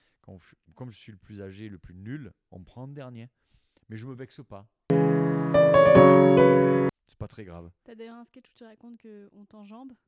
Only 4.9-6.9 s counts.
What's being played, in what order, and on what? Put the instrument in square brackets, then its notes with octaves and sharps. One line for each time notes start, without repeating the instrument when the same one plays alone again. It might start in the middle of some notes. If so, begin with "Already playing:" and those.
Already playing: [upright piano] C#3 E3 G#3
D5
C#5
D5
C#3 F#3 C#5
B4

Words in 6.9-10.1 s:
C'est pas très grave. T'as d'ailleurs un sketch où tu racontes qu'on t'enjambe.